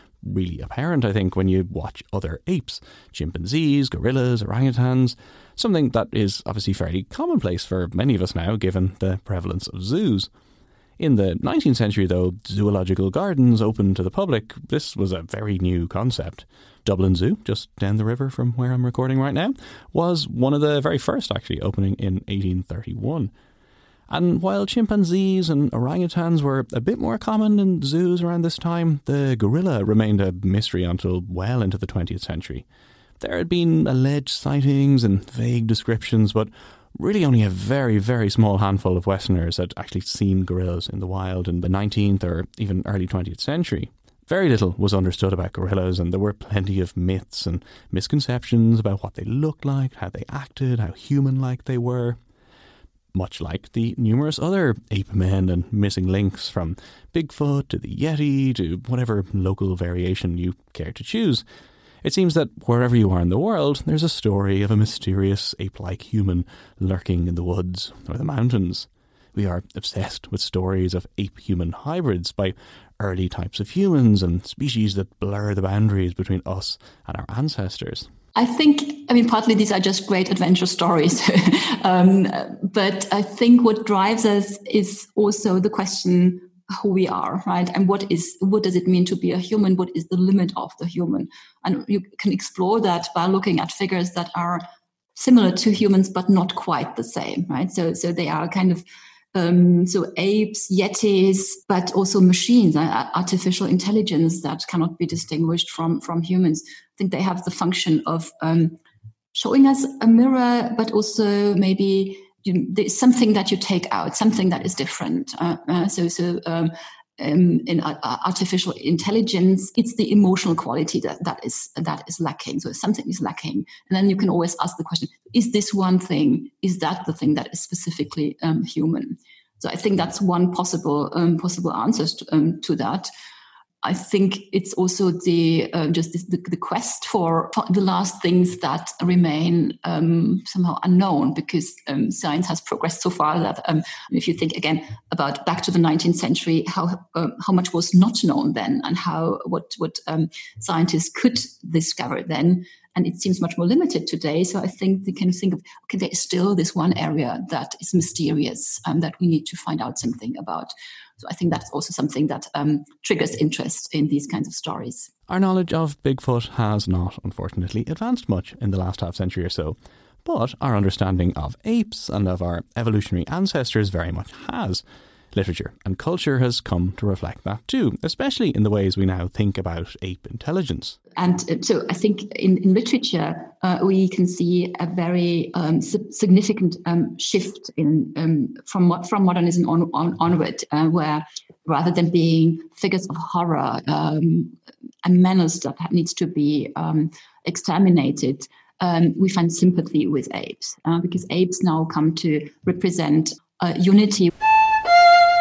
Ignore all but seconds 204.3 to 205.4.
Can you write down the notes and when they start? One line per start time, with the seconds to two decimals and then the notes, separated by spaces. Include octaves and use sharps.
204.42 A5
204.86 F5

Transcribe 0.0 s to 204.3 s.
really apparent, I think, when you watch other apes, chimpanzees, gorillas, orangutans, something that is obviously fairly commonplace for many of us now, given the prevalence of zoos. In the 19th century, though, zoological gardens opened to the public, this was a very new concept. Dublin Zoo, just down the river from where I'm recording right now, was one of the very first, actually, opening in 1831. And while chimpanzees and orangutans were a bit more common in zoos around this time, the gorilla remained a mystery until well into the 20th century. There had been alleged sightings and vague descriptions, but really only a very, very small handful of Westerners had actually seen gorillas in the wild in the 19th or even early 20th century. Very little was understood about gorillas, and there were plenty of myths and misconceptions about what they looked like, how they acted, how human like they were. Much like the numerous other ape men and missing links, from Bigfoot to the Yeti to whatever local variation you care to choose. It seems that wherever you are in the world, there's a story of a mysterious ape like human lurking in the woods or the mountains. We are obsessed with stories of ape human hybrids by early types of humans and species that blur the boundaries between us and our ancestors. I think, I mean, partly these are just great adventure stories. um, but I think what drives us is also the question who we are right? And what is what does it mean to be a human? What is the limit of the human? And you can explore that by looking at figures that are similar to humans but not quite the same right? So so they are kind of um, so apes, yetis, but also machines, uh, artificial intelligence that cannot be distinguished from from humans. I think they have the function of um, showing us a mirror, but also maybe you, there's something that you take out, something that is different. Uh, uh, so, so um, um, in uh, uh, artificial intelligence, it's the emotional quality that, that is that is lacking. So something is lacking, and then you can always ask the question: Is this one thing? Is that the thing that is specifically um, human? So I think that's one possible um, possible answers to, um, to that. I think it's also the uh, just the, the, quest for, the last things that remain um, somehow unknown because um, science has progressed so far that um, if you think again about back to the 19th century, how uh, how much was not known then, and how what what um, scientists could discover then, and it seems much more limited today. So I think they can think of okay, there is still this one area that is mysterious and that we need to find out something about. So I think that's also something that um, triggers interest in these kinds of stories. Our knowledge of Bigfoot has not, unfortunately, advanced much in the last half century or so, but our understanding of apes and of our evolutionary ancestors very much has. Literature and culture has come to reflect that too, especially in the ways we now think about ape intelligence. And uh, so I think in, in literature, uh, we can see a very um, significant um, shift in um, from from modernism on, on, onward, uh, where rather than being figures of horror, um, a menace that needs to be um, exterminated, um, we find sympathy with apes uh, because apes now come to represent uh, unity